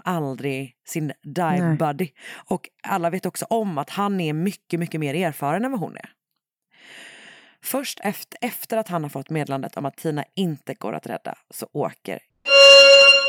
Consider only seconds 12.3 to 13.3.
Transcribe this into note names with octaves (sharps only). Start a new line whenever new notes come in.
C#5 F6